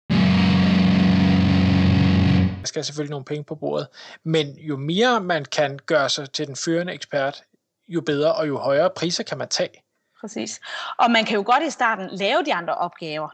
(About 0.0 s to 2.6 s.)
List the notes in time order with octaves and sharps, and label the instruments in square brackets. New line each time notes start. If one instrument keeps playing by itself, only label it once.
[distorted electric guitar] F#2 A#2